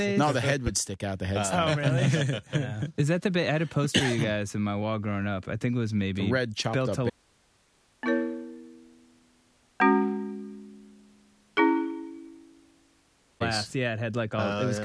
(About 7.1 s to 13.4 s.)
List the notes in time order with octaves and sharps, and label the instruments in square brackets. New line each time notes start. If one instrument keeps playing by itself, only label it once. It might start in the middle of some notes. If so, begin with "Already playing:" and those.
[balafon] B3 E4 A#4 C#5
G#3 C#4 F#4
C#4 E4 G#4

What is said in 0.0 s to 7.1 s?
bass? No, the head would stick out. The head. Oh, really? yeah. Is that the bit? I had a poster of you guys in my wall growing up. I think it was maybe The red chopped built up to base.